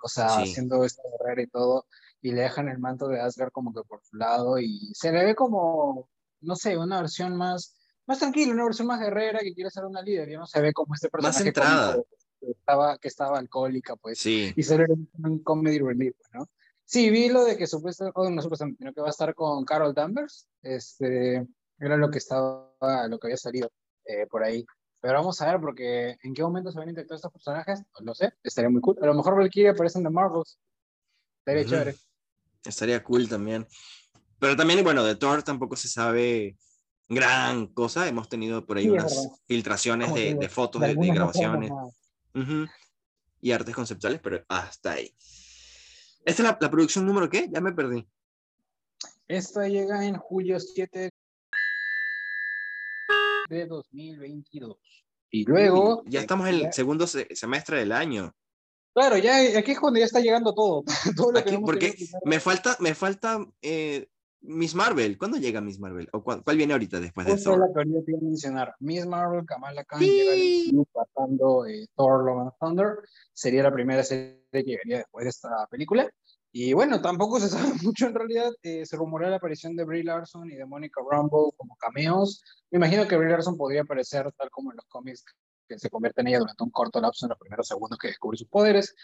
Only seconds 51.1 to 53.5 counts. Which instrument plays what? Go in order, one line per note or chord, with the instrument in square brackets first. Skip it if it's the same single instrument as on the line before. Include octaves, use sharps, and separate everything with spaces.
[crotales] G#6 A6 B6
[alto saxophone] G#4 [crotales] D6 G6 F7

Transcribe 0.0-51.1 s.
o sea, haciendo esta guerrera y todo, y le dejan el manto de Asgard como que por su lado, y se le ve como, no sé, una versión más, más tranquilo, una versión más guerrera que quiere ser una líder, ya no se ve como este personaje más centrada. Que estaba, que estaba alcohólica, pues, sí. y solo era un comedy relief, ¿no? Sí, vi lo de que supuestamente, oh, no supuestamente, sino que va a estar con Carol Danvers, este, era lo que estaba, lo que había salido eh, por ahí. Pero vamos a ver, porque en qué momento se van a intentar estos personajes, no lo sé, estaría muy cool. A lo mejor Valkyrie aparece en The Marvels, estaría chévere. Estaría cool también. Pero también, bueno, de Thor tampoco se sabe gran cosa. Hemos tenido por ahí unas filtraciones de, de, fotos, de, grabaciones y artes conceptuales, pero hasta ahí. ¿Esta es la, la, producción número qué? Ya me perdí. Esta llega en julio 7